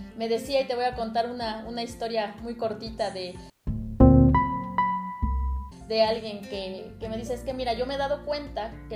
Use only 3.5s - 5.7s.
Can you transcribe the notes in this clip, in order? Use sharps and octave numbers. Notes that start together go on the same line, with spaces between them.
D1
D2 A#2 C4
F#3 B5
B5
C2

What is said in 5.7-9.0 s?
de alguien que, que me dice, es que mira, yo me he dado cuenta que